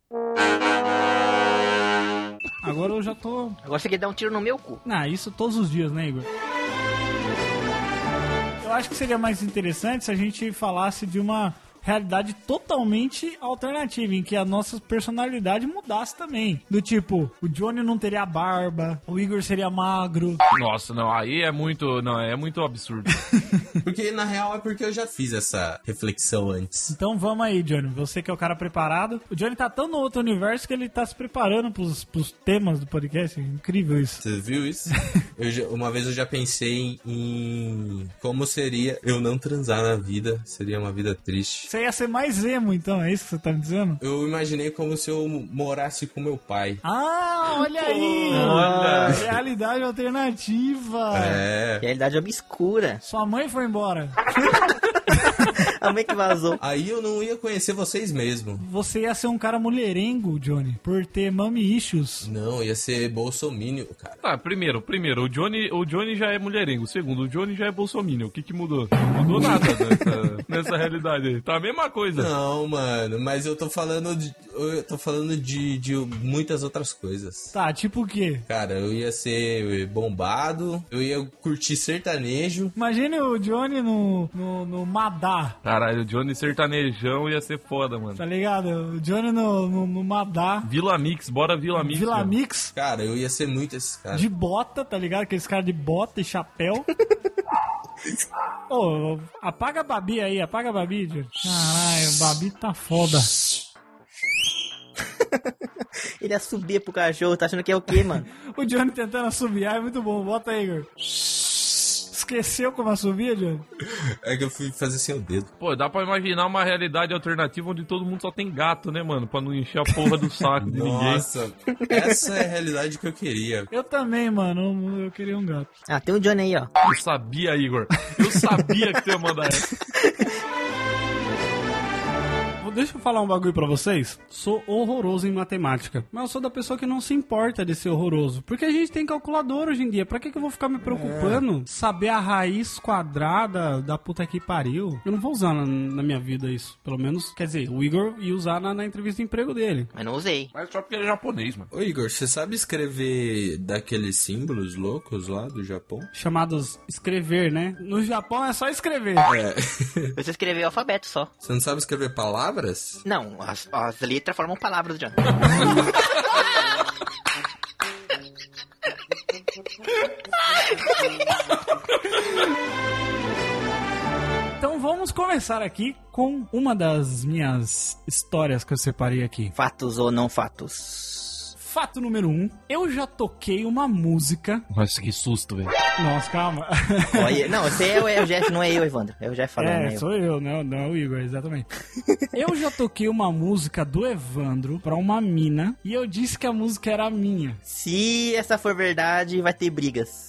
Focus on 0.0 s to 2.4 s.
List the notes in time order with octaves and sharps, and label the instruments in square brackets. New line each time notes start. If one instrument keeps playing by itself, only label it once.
[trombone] A#3
[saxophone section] G#2
[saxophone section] G#2 [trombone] B3
[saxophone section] G#2